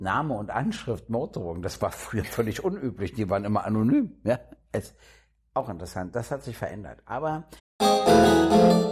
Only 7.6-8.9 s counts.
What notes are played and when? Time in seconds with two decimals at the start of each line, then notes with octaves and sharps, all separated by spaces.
7.80 G#3 C4 C5 C#5 D#5
8.06 E2 B2 A3 F4 B4 C5
8.23 E3 F#3 B3 G#4 B4
8.51 G#2 F3 A3
8.70 D5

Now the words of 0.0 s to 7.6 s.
Name und Anschrift Morddrohungen. Das war früher völlig unüblich. Die waren immer anonym. Ja, es, auch interessant. Das hat sich verändert. Aber